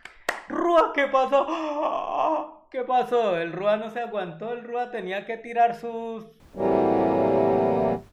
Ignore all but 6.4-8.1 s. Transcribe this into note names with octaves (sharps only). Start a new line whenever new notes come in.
A2 C3 E3 F#3 G3 A#3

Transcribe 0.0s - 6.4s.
Rúa, ¿qué pasó? ¿Qué pasó? El Rúa no se aguantó, el Rúa tenía que tirar sus